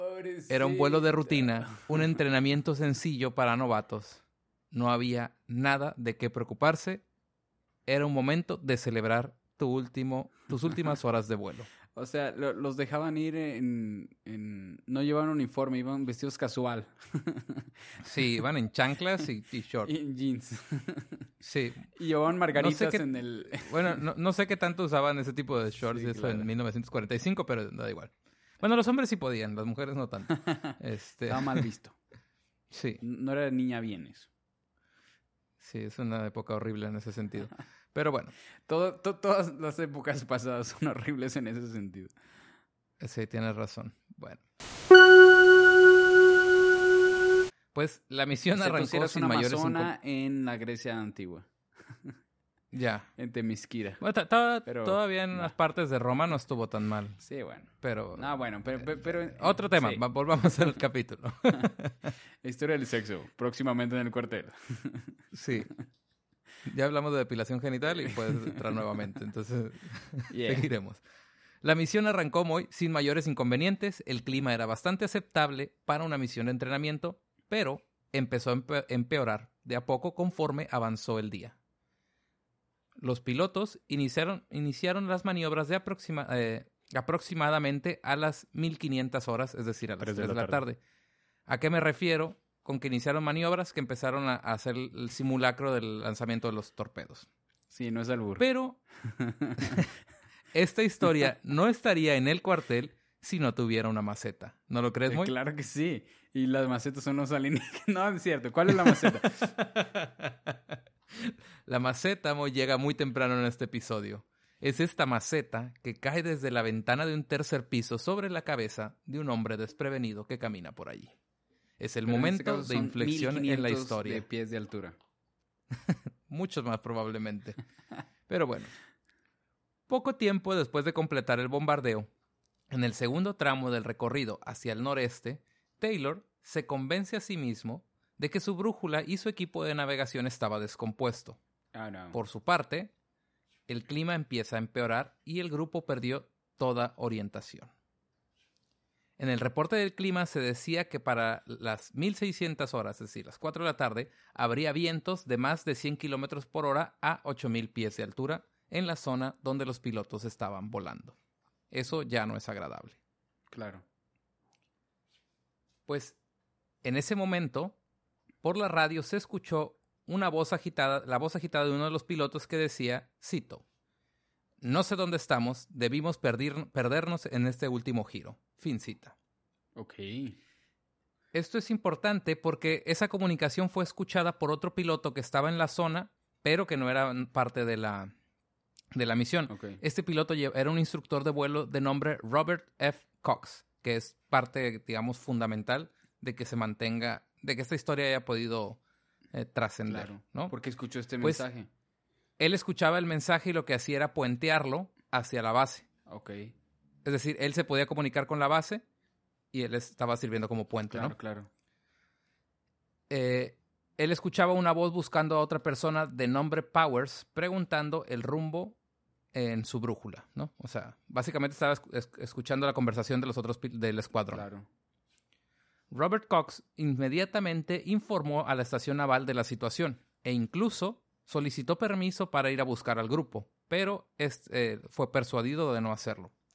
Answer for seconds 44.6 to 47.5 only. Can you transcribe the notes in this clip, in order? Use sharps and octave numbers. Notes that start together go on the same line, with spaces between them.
F#4 F#6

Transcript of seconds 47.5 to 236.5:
pues la misión Excepto si arrancó eras sin una mayores amazona en la Grecia antigua, Ya. en Temisquira. Bueno, Pero, todavía en unas partes de Roma no estuvo tan mal, Sí, bueno. pero... Ah, bueno, pero... pero, pero- Otro tema, sí. volvamos al capítulo. Historia del sexo, próximamente en el cuartel. sí. Ya hablamos de depilación genital y puedes entrar nuevamente, entonces Yeah. seguiremos. La misión arrancó muy sin mayores inconvenientes, el clima era bastante aceptable para una misión de entrenamiento, pero empezó a empe- empeorar de a poco conforme avanzó el día. Los pilotos iniciaron, iniciaron las maniobras de aproxima- eh, aproximadamente a las 1500 horas, es decir, a las 3 de la, tarde. ¿A qué me refiero? Con que iniciaron maniobras que empezaron a hacer el simulacro del lanzamiento de los torpedos. Sí, no es albur. Pero esta historia no estaría en el cuartel si no tuviera una maceta. ¿No lo crees, Eh, muy? Claro que sí. Y las macetas son los alienígenas. No, es cierto. ¿Cuál es la maceta? La maceta Moy, llega muy temprano en este episodio. es esta maceta que cae desde la ventana de un tercer piso sobre la cabeza de un hombre desprevenido que camina por allí. Es el Pero este momento de inflexión en la 1500 historia. De pies de altura. Muchos más probablemente. Pero bueno. Poco tiempo después de completar el bombardeo, en el segundo tramo del recorrido hacia el noreste, Taylor se convence a sí mismo de que su brújula y su equipo de navegación estaba descompuesto. Ah, no. Por su parte, el clima empieza a empeorar y el grupo perdió toda orientación. En el reporte del clima se decía que para las 1600 horas, es decir, las 4 de la tarde, habría vientos de más de 100 kilómetros por hora a 8000 pies de altura en la zona donde los pilotos estaban volando. Eso ya no es agradable. Claro. Pues en ese momento, por la radio se escuchó una voz agitada, la voz agitada de uno de los pilotos que decía, cito, no sé dónde estamos, debimos perdir- perdernos en este último giro. Fin cita. Ok. Esto es importante porque esa comunicación fue escuchada por otro piloto que estaba en la zona, pero que no era parte de la, de la misión. Ok. Este piloto era un instructor de vuelo de nombre Robert F. Cox, que es parte, digamos, fundamental de que se mantenga, de que esta historia haya podido eh, trascender, Claro. ¿no? Porque escuchó este Pues- mensaje. Él escuchaba el mensaje y lo que hacía era puentearlo hacia la base. Ok. Es decir, él se podía comunicar con la base y él estaba sirviendo como puente, Claro, ¿no? claro. Eh, él escuchaba una voz buscando a otra persona de nombre Powers preguntando el rumbo en su brújula, ¿no? O sea, básicamente estaba escu- es- escuchando la conversación de los otros del escuadrón. Claro. Robert Cox inmediatamente informó a la estación naval de la situación e incluso solicitó permiso para ir a buscar al grupo, pero es- eh, fue persuadido de no hacerlo.